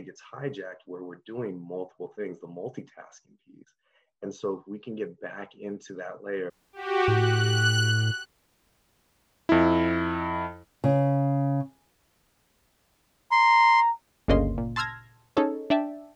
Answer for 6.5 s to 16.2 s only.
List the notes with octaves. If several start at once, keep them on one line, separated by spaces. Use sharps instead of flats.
F#4 G4
A2 F#6
F2 E4
C#3
A#5 C6
G1 D2 C#3 A#3 D#5 C6
A#2
A5 C6 E6 F6 G#6 A#6
C#4 D#4 G#4 A4 C#5
D4 D5 E5 G5 A5